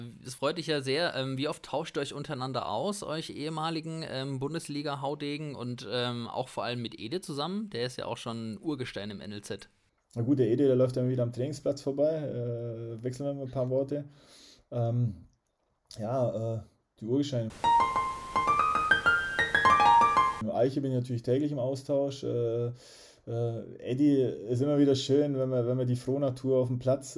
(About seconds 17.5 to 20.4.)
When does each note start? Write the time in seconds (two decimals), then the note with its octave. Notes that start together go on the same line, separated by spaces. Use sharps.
17.64 A#5
17.80 C6
17.96 C6
18.36 C6
18.47 D6
18.59 D#6
18.75 D#6
18.91 G6
19.06 F6
19.39 A#6
19.55 G#6
19.65 C6
19.70 D6
19.80 G#5
19.86 A#5
20.01 D6
20.17 C6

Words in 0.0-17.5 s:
es freut dich ja sehr. Ähm, wie oft tauscht ihr euch untereinander aus, euch ehemaligen ähm, Bundesliga-Haudegen und ähm, auch vor allem mit Ede zusammen? Der ist ja auch schon Urgestein im NLZ. Na gut, der Ede, der läuft dann wieder am Trainingsplatz vorbei. Äh, wechseln wir mal ein paar Worte. Ähm, ja, äh, die Urgesteine.